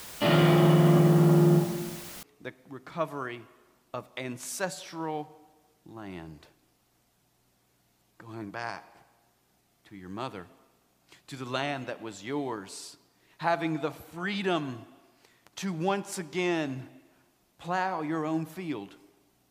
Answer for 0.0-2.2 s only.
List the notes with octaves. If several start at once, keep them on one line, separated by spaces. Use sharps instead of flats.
D#3 F3 F#3 A3 D4